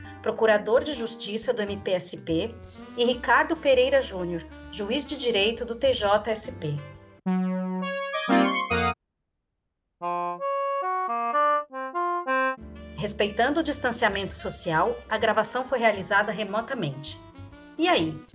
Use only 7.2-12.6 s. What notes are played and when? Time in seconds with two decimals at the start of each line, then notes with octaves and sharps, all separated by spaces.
7.26 F#3
7.81 C#5
8.12 D#5 D6 G#6
8.28 G3 A#3 C4 D#4 F4 D5
8.43 C6 C#6 C#7
8.70 F2 A#3 F5 F#5 D#6 D#7
10.02 F3
10.40 C#5
10.82 F#4
11.08 A#3
11.33 D4
11.73 C4
11.94 F4
12.27 C4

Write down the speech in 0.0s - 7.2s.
procurador de justiça do MPSP, e Ricardo Pereira Júnior, juiz de direito do TJSP.